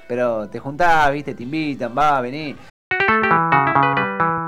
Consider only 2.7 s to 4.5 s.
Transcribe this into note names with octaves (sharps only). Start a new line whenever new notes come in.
F#4
G4
A3 A4
G4
E3
C#3 F#4
E4
C#3
B4
G3 B4
E3